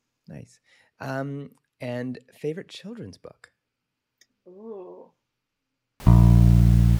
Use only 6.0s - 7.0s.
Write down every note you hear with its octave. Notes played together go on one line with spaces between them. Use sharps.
A#1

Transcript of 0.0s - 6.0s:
Nice. Um, and favorite children's book? Ooh.